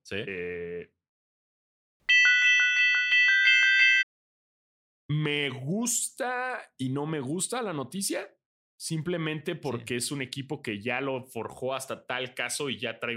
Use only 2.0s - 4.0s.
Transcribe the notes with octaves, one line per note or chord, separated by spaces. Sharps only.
B6 E7 G7
F#6
B6 E7 G7
F#6
B6 E7 G7
F#6
B6 E7 G7
G6
C7 E7 G7
G6
C7 E7 G7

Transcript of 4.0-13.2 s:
me gusta y no me gusta la noticia, simplemente porque es un equipo que ya lo forjó hasta tal caso y ya trae